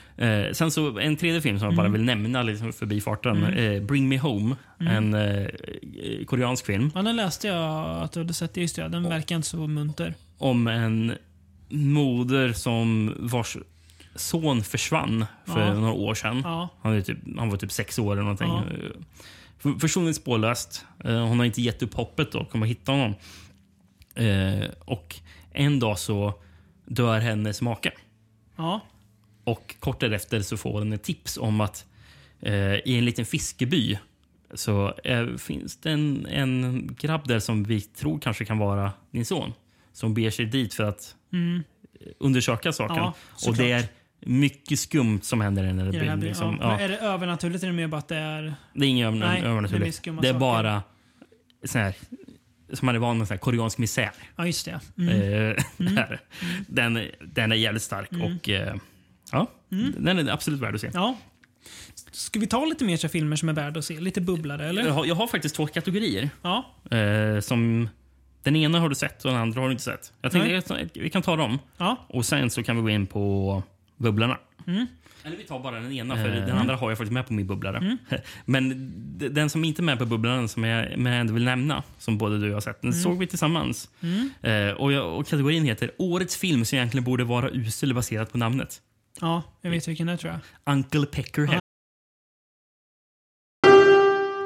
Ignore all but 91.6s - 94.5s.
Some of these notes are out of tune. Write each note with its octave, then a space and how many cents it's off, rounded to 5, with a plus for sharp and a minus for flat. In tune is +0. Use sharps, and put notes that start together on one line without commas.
G4 +10